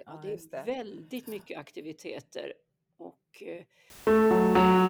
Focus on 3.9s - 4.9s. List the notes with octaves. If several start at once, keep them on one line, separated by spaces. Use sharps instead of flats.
A3
F#3
F#3